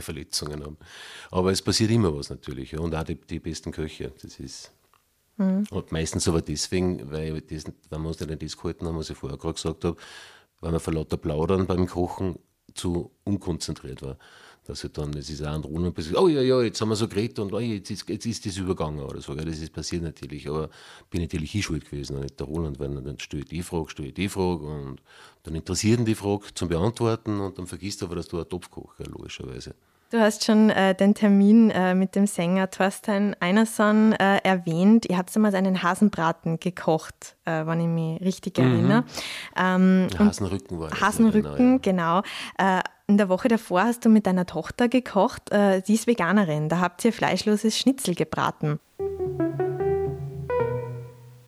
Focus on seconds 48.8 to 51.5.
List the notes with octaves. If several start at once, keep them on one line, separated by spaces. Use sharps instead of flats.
E2 G4
F#4
C#3
E4
C#3
F#4
E2 G4
C#3
E2
B4
B2 A#4